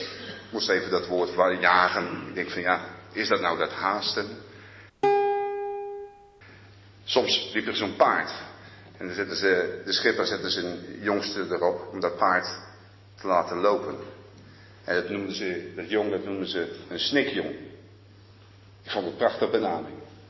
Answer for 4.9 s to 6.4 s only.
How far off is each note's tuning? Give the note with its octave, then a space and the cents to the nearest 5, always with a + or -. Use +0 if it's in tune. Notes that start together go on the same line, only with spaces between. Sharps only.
G#4 -45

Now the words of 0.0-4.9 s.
moest even dat woord jagen. Ik denk van ja, is dat nou dat haasten?